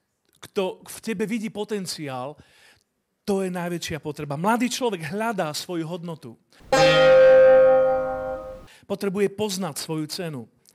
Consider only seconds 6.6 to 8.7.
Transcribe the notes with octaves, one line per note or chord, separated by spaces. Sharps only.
D#3 C4